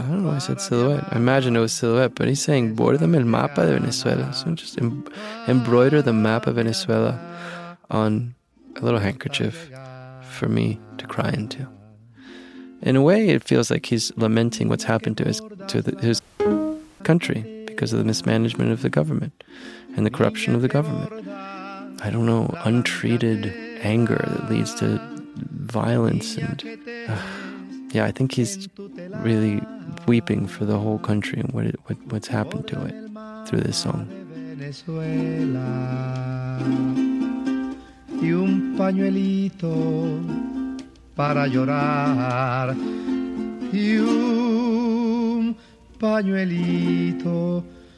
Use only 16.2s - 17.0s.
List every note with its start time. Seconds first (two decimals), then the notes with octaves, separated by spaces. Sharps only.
16.40 G#4
16.45 G#3
16.51 D#4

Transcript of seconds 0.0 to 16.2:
I don't know why I said silhouette. I imagine it was silhouette, but he's saying bórdame el mapa de Venezuela. So just em- embroider the map of Venezuela on a little handkerchief for me to cry into. In a way, it feels like he's lamenting what's happened to his to the, his